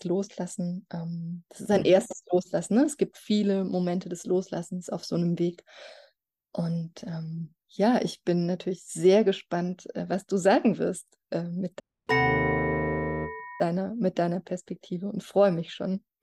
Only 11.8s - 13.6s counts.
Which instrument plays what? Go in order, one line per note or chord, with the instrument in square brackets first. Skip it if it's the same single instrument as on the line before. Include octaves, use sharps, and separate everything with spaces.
[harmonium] D#2 [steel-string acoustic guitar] C3 C5 F#5 [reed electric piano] A4 [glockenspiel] B5 A#6 C#7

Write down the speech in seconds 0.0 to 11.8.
Loslassen. Ähm, das ist ein mhm. erstes Loslassen. Ne? Es gibt viele Momente des Loslassens auf so einem Weg. Und ähm, ja, ich bin natürlich sehr gespannt, äh, was du sagen wirst äh, mit